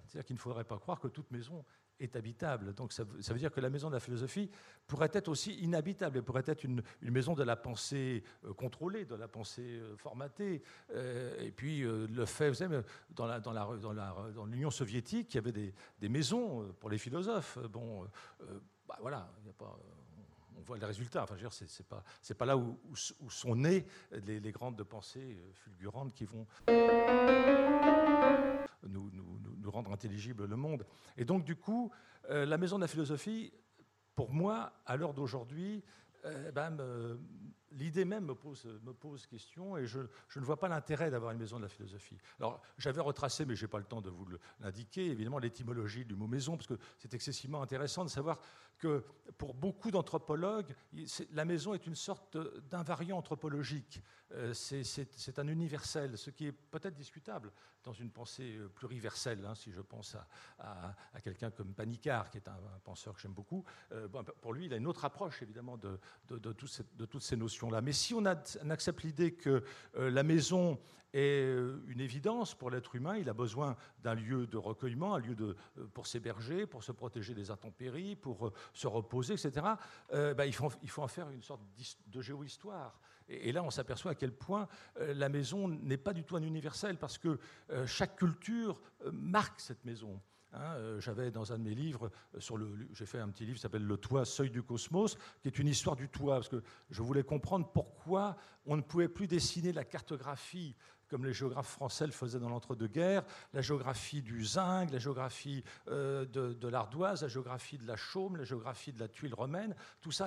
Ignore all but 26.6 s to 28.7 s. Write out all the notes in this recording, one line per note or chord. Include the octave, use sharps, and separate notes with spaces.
A#3
A#3
B3
C4
C#4
D4
D4
D#4
D4
C4
C#4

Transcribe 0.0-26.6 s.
C'est-à-dire qu'il ne faudrait pas croire que toute maison est habitable. Donc ça, veut dire que la maison de la philosophie pourrait être aussi inhabitable, elle pourrait être une, maison de la pensée euh, contrôlée, de la pensée formatée. et puis le fait, vous savez, dans l'Union la, dans soviétique, il y avait des, des, maisons pour les philosophes. Bon, bah, voilà, on voit les résultats. Enfin, c'est pas, pas là où, sont nées les, grandes pensées euh, fulgurantes qui vont